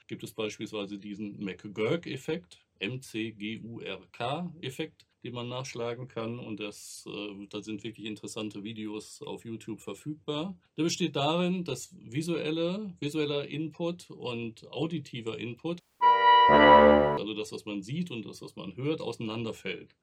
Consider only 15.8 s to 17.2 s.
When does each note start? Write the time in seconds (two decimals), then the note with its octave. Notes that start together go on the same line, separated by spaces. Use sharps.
16.02 G2 A#4 B5
16.49 D2